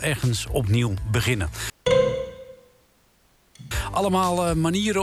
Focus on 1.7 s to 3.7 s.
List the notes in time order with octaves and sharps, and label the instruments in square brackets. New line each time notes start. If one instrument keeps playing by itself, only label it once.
[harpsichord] B4 C5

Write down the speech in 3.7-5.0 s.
Allemaal manieren